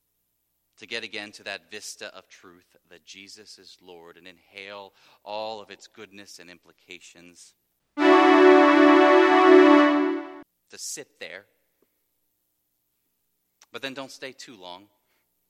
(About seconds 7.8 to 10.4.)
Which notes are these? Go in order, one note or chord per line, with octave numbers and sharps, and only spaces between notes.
D4 E4 F#4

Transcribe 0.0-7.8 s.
To get again to that vista of truth that Jesus is Lord and inhale all of its goodness and implications.